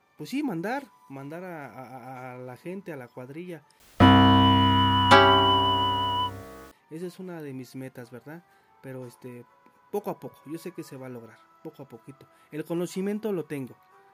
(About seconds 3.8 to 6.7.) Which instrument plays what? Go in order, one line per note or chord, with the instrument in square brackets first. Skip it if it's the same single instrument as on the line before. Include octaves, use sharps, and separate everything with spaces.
[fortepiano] C2 [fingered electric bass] G2 C4 [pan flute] B5
[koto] C#4 E4 G4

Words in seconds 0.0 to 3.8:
pues sí, mandar, mandar a, la gente, a la cuadrilla,